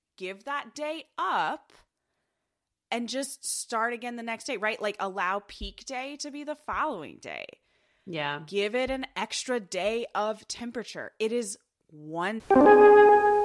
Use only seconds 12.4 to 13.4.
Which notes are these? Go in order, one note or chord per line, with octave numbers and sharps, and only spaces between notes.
G4
C4
D4
G#4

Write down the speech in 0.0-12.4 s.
give that day up and just start again the next day, right? Like allow peak day to be the following day. Yeah. Give it an extra day of temperature. It is one